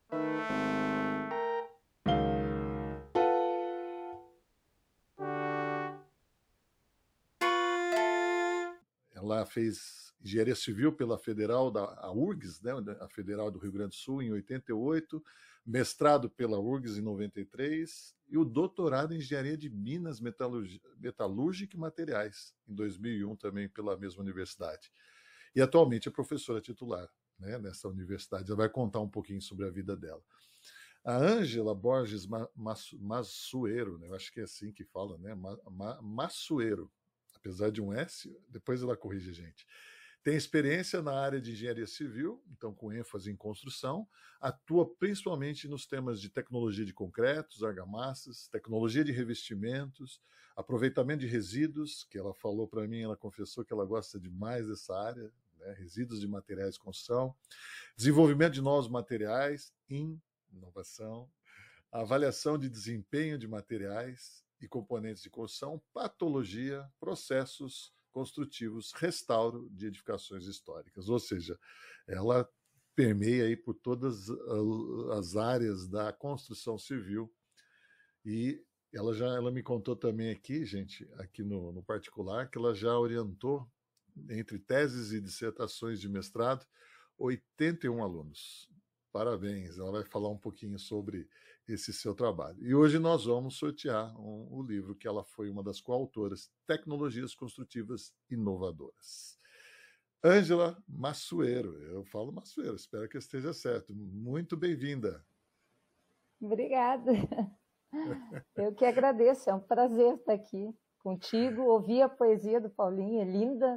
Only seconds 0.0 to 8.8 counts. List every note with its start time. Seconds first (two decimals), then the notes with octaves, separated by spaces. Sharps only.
0.12 D#3 A3 B4 E5
0.49 G#1 C5
1.31 A#4 G5 A#5
2.06 C#2 D#3 F#3 F5 G7
3.15 F4 A4 B4 F#5
5.20 D3 F#4 G4
7.41 F4 B4 C#6
7.92 A4 E5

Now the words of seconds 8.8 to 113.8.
Ela fez engenharia civil pela Federal da a URGS, né, a Federal do Rio Grande do Sul, em 88, mestrado pela URGS em 93 e o doutorado em engenharia de minas metalúrgica e materiais em 2001 também pela mesma universidade. E atualmente é professora titular né, nessa universidade. Ela vai contar um pouquinho sobre a vida dela. A Ângela Borges Massueiro, né, eu acho que é assim que fala, né, Massueiro, apesar de um S, depois ela corrige a gente. Tem experiência na área de engenharia civil, então com ênfase em construção, atua principalmente nos temas de tecnologia de concretos, argamassas, tecnologia de revestimentos, aproveitamento de resíduos, que ela falou para mim, ela confessou que ela gosta demais dessa área, né, resíduos de materiais de construção, desenvolvimento de novos materiais, inovação, avaliação de desempenho de materiais e componentes de construção, patologia, processos construtivos, restauro de edificações históricas. Ou seja, ela permeia aí por todas as áreas da construção civil e ela já ela me contou também aqui, gente, aqui no, no particular, que ela já orientou entre teses e dissertações de mestrado, 81 alunos. Parabéns, ela vai falar um pouquinho sobre esse seu trabalho. E hoje nós vamos sortear um, o livro que ela foi uma das coautoras, Tecnologias Construtivas Inovadoras. Ângela Massueiro, eu falo Massueiro, espero que esteja certo. Muito bem-vinda. Obrigada. Eu que agradeço, é um prazer estar aqui contigo, ouvir a poesia do Paulinho, é linda,